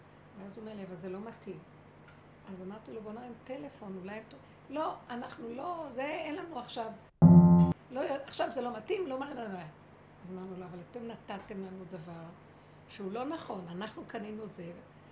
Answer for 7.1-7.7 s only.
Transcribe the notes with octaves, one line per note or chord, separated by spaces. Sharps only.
F2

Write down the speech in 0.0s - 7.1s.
ואז הוא אומר לי, אבל זה לא מתאים. אז אמרתי לו, בוא נרים טלפון, אולי... הם טוב." לא, אנחנו לא, זה אין לנו עכשיו,